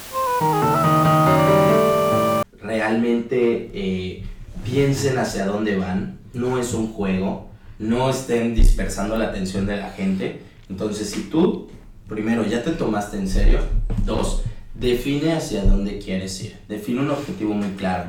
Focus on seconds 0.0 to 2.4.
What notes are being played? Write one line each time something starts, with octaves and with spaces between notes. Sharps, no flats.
C5
B4
D#3 A#4
G#4
F#1 A4
E5
D#3 D#5
D#3 D#5
F#2
D5
G3
A3
A3
A2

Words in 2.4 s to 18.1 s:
realmente eh, piensen hacia dónde van, no es un juego, no estén dispersando la atención de la gente. Entonces si tú, primero, ya te tomaste en serio, dos, define hacia dónde quieres ir, define un objetivo muy claro.